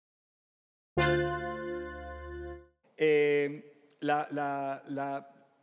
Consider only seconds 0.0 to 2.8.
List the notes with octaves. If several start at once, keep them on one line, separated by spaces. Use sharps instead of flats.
D2 F4 C5 C6 F#6 A6